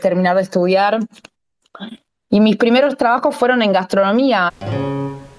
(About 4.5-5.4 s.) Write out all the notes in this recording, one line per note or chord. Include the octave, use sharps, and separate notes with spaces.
G2
F3
C#3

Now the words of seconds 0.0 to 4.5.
terminar de estudiar y mis primeros trabajos fueron en gastronomía.